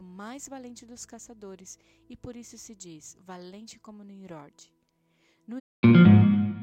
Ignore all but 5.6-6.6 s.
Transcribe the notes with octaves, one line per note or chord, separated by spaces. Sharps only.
A#2
F3
G#2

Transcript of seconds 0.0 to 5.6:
o mais valente dos caçadores e por isso se diz valente como Nimrod. No